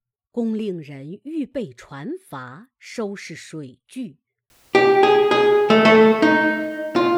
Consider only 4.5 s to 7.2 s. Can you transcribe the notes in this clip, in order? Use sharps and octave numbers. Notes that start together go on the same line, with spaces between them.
G4
G#4
G#4
A3
A3
D#4
F4